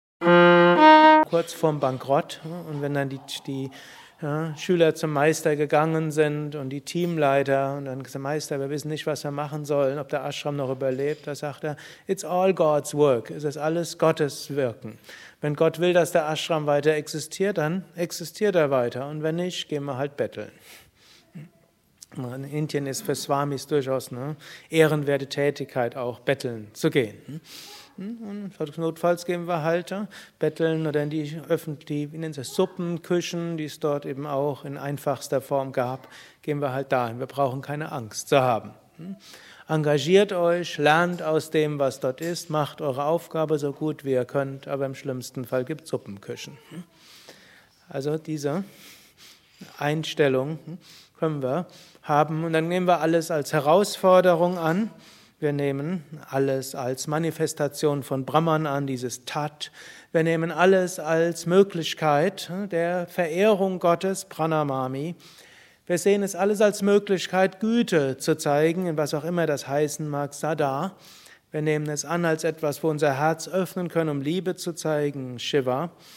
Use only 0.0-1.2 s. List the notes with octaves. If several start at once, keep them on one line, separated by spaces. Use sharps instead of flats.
F3
D#4